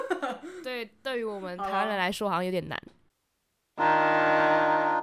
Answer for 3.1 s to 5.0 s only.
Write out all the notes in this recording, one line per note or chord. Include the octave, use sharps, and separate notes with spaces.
D#3 D4 D#4 F4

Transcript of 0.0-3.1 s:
对，对于我们台湾人来说，好像有点难。